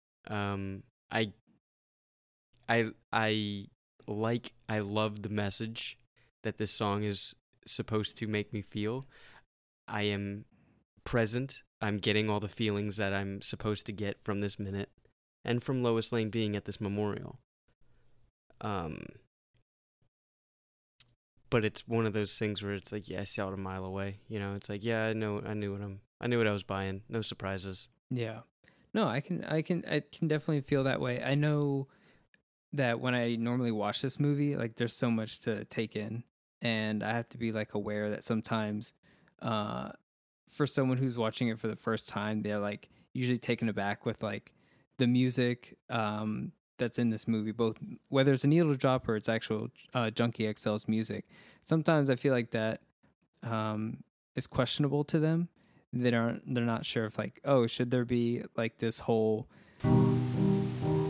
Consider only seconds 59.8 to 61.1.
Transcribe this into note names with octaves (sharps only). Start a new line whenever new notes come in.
G2 B2 D#3 G3
G2 D#3 G3
G2 D#3 G3